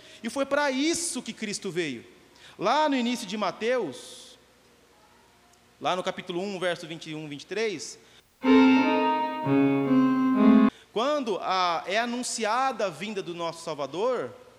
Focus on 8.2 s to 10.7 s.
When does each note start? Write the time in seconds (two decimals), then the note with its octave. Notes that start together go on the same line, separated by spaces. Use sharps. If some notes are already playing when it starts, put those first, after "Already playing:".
8.43 C4 A4 A#4
8.81 D#4
9.44 C#3
9.85 C4
10.35 G#3 A3 C4